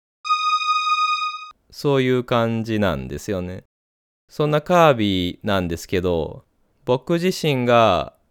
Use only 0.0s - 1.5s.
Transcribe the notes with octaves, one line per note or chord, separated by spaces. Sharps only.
D#6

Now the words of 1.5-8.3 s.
そういう感じなんですよね。そんなカービィなんですけど僕自身が